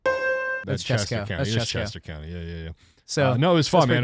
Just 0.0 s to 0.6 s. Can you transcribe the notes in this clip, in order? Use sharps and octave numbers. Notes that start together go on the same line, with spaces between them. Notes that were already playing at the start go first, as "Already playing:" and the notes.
C5